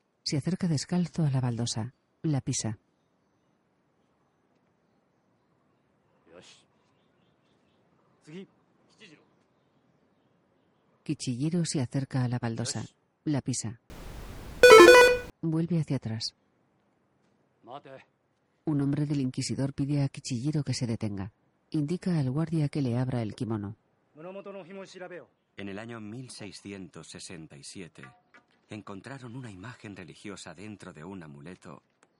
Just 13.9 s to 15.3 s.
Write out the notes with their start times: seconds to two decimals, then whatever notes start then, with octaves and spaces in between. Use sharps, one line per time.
14.63 B4
14.71 A4
14.80 F4
14.88 B4